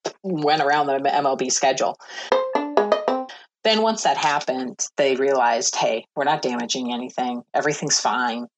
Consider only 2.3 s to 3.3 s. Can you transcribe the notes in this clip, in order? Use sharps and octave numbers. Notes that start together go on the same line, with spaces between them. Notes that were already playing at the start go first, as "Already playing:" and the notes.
C5
D4
G#3
D#5
C4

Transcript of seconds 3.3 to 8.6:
Then once that happened, they realized, hey, we're not damaging anything. Everything's fine.